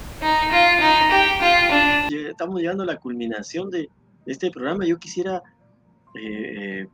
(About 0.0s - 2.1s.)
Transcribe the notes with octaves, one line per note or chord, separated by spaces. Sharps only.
D#4
F4
D#4
G4
F4
D4